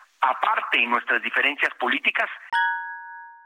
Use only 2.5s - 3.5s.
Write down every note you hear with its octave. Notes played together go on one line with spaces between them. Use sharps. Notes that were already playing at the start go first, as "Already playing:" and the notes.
A#5 F#6 G#6